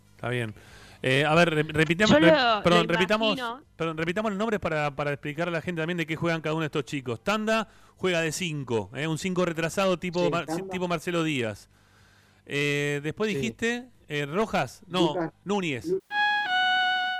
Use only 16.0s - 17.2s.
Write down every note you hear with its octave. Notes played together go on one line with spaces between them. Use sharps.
G#5
F#5